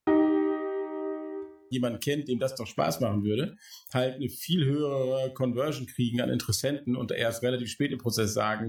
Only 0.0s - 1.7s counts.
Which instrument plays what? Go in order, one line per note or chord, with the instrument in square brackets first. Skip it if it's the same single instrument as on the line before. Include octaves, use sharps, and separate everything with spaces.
[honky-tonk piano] D#4 G4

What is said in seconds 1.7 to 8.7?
jemanden kennt, dem das doch Spaß machen würde, halt eine viel höhere Conversion kriegen an Interessenten und erst relativ spät im Prozess sagen